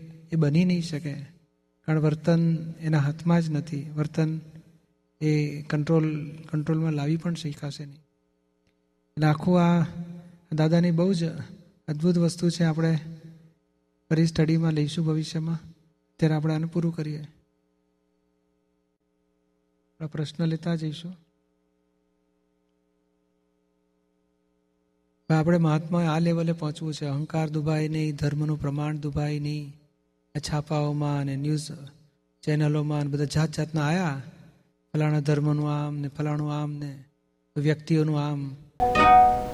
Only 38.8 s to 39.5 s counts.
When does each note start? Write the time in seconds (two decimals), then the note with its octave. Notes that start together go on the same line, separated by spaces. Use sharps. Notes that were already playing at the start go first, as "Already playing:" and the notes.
Already playing: B2 B3
38.95 D#4 D#5 F#5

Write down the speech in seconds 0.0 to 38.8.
એ બની નહીં શકે. કારણ વર્તન એના હાથમાં જ નથી. વર્તન એ કંટ્રોલ, કંટ્રોલમાં લાવી પણ શીખાશે નહીં. એટલે આખું આ દાદાની બહુ જ અદ્ભુત વસ્તુ છે આપણે ફરી સ્ટડીમાં લઈશું ભવિષ્યમાં. ત્યારે આપણે આને પૂરું કરીએ. આપણા પ્રશ્ન લેતા જઈશું. આપણે મહાત્મા આ લેવલે પહોંચવું છે. અહંકાર દુભાય નહીં, ધર્મનું પ્રમાણ દુભાય નહીં. આ છાપાઓમાં અને ન્યૂઝ ચેનલોમાં ને બધા જાત જાતના આવ્યા ફલાણા ધર્મનું આમ ને ફલાણું આમ ને વ્યક્તિઓનું આમ.